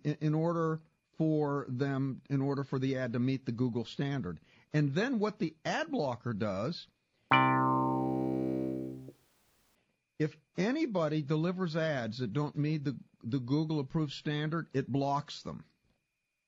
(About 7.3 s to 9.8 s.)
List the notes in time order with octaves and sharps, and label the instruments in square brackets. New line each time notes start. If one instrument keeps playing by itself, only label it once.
[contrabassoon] C2 [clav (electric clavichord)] C3 D5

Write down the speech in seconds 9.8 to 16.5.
if anybody delivers ads that don't meet the, the Google approved standard, it blocks them.